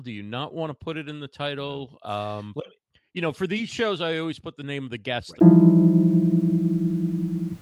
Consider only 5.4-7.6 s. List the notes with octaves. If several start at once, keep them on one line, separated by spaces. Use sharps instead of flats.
E3 F3 G3 D#4 E4